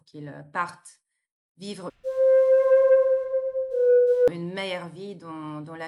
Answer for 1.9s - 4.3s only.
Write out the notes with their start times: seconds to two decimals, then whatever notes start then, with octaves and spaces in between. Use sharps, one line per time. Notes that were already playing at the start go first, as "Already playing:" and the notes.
2.05 C5
3.72 B4
4.08 B4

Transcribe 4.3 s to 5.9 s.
une meilleure vie dans la